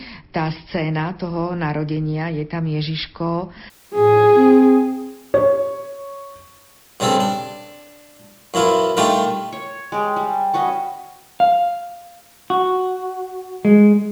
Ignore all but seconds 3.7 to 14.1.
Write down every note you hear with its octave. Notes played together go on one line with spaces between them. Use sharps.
A2 G#4
C4
C#5
G2 C#3 G3 C4 A4
D4
F#2 E3 E4 F4
D#3 G3 A3 D4 F4 G4
C#5
G#3 G4
G3
C#4 F#4 B4 D#5
F5
F#4
G#3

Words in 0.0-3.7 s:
tá scéna toho narodenia, je tam Ježiško,